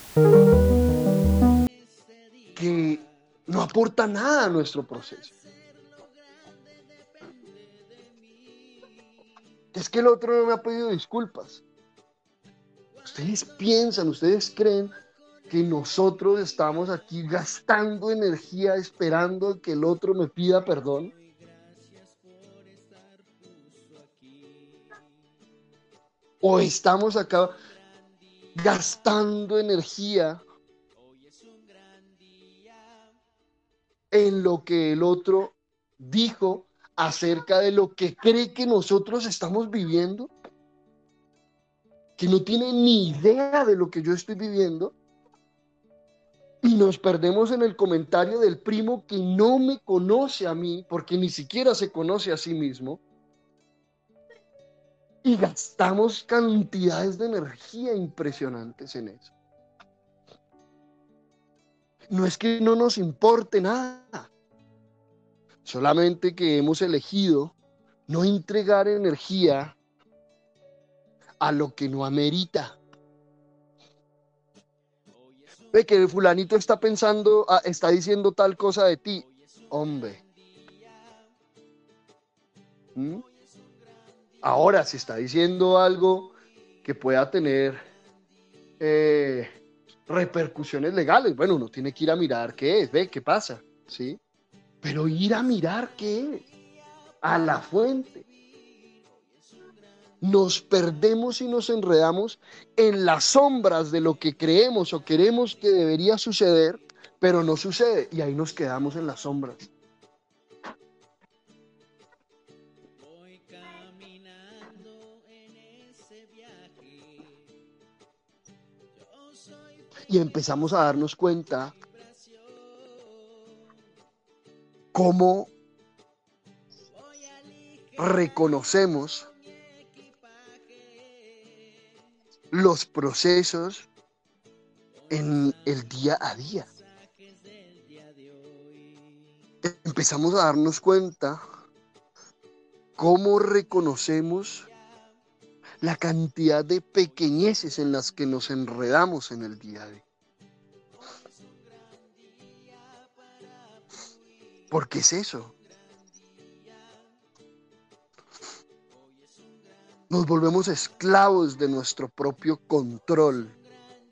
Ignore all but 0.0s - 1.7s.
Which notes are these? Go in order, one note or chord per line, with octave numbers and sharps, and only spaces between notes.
D#3 A#4
G#4
G3 A#4
A#4
D#2 B4
B3
D#3
G3
D#2
B3